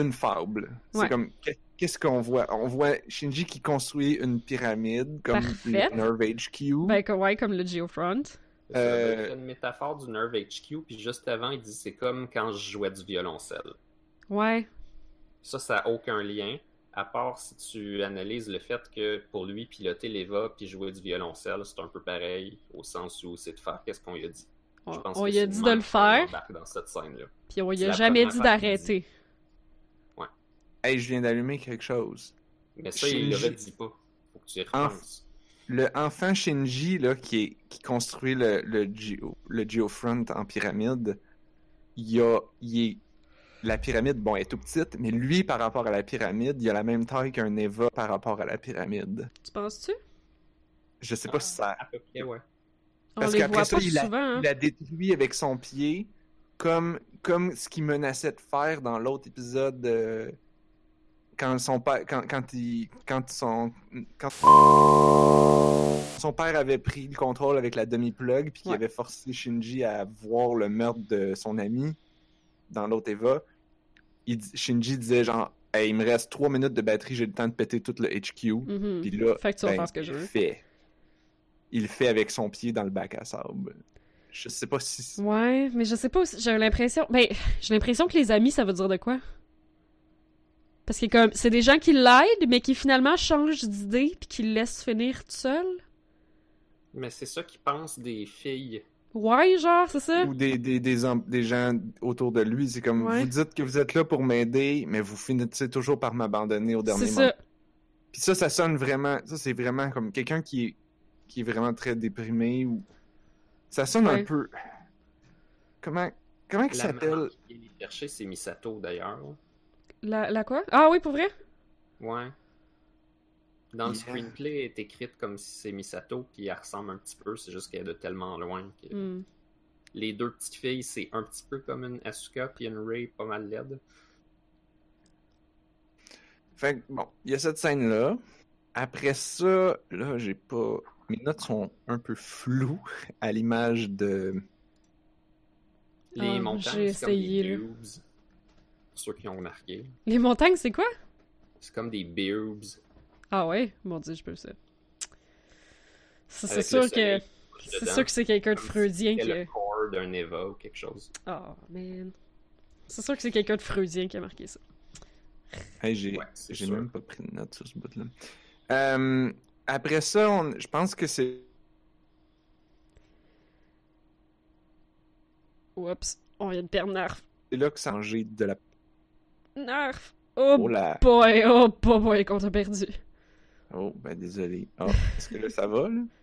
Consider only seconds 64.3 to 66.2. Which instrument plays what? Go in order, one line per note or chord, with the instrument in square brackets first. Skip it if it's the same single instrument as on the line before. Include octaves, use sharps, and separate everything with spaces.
[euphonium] D2 [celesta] B5 C6